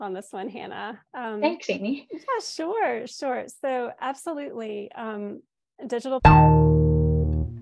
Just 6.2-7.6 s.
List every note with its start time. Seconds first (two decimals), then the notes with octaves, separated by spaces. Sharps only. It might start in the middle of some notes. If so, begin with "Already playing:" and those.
6.25 D#2 A#2 D#3 A5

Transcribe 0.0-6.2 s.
on this one, Hannah. Um, Thanks, Amy. Yeah, sure, sure. So, absolutely. Um, digital